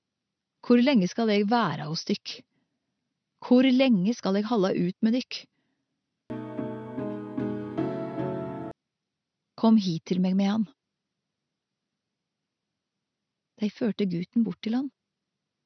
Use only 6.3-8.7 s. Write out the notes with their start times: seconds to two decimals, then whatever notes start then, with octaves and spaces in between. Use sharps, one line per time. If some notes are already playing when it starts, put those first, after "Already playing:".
Already playing: B2 A3 D#4
6.58 B2 A3 D#4
6.98 B2 G#3 D#4
7.38 B2 G#3 D#4
7.78 C#3 F#3 A3 E4
8.17 C#3 F#3 A3 E4